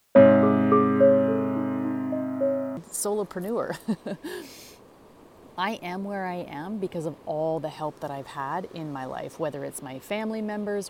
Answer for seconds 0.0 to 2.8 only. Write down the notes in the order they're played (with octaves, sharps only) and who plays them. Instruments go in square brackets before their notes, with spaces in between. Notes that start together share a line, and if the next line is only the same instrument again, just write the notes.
[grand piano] G#2 C3 [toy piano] C#5
[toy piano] G#4
G#4
C#5
A4
D#4
D#4
D#5
C#5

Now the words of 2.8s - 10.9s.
solopreneur. I am where I am because of all the help that I've had in my life, whether it's my family members,